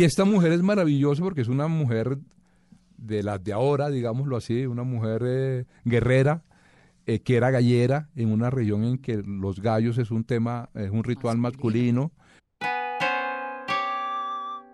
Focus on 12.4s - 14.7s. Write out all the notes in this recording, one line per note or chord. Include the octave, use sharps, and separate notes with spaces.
B3 B4 G#5
B3 C#4 C5
G4 C#5 D6